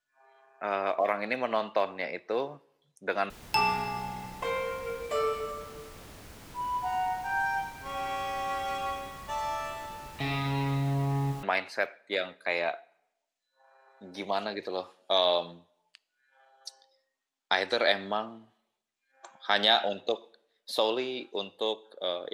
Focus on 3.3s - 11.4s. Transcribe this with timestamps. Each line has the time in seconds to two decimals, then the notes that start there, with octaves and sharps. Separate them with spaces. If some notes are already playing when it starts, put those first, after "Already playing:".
3.54 B1 G#4 A5 D6
4.42 A#4 C5 C6
5.11 A4 D5
6.55 B5
6.82 F#5 A#5
7.23 G5 A#5
7.84 C#4 G4 C#6
9.28 D5 E5 A5
10.20 C#3